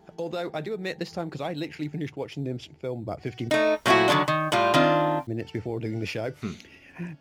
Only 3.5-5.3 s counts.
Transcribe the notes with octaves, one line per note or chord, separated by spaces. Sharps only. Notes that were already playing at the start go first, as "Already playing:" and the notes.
A3 D#4
A#2 F#3 A3 E4 F#4
D3 D#3 F#3 G#3 D4
D#3
A2 G3 F4
D#3 C4 D4 F4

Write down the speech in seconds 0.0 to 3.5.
Although I do admit this time, because I literally finished watching this film about 15